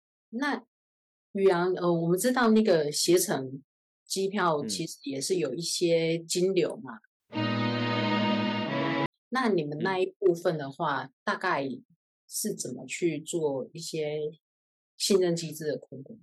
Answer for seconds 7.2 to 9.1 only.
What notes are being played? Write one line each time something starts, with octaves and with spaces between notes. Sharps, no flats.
A#2 G#3 B3 D#4
C#3 E3 A#3 C#4 E4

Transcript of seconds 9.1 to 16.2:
那你们那一部分的话，大概是怎么去做一些信任机制的控股？